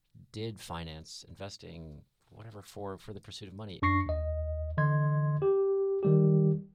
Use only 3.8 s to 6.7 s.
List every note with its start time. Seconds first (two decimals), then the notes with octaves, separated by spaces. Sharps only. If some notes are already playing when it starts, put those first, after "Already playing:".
3.82 F#2 D4 C#6 A#6 C7 C#7
4.06 D#2 D#5
4.77 D3 E3 D#5 C6 G#6
5.42 G4
6.03 D#3 G3 G4